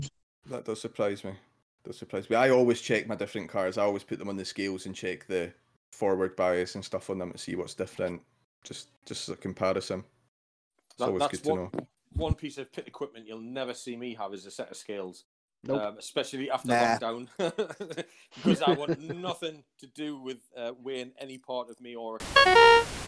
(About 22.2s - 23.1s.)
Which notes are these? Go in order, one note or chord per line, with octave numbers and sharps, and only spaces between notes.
C#5
F#4
A#4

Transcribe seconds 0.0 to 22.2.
that does surprise me. Does surprise me. I always check my different cars. I always put them on the scales and check the forward bias and stuff on them to see what's different. Just just as a comparison. It's That- always that's good to what- know. One piece of pit equipment you'll never see me have is a set of scales. Nope. Um, especially after Nah. lockdown, because I want nothing to do with uh, weighing any part of me or a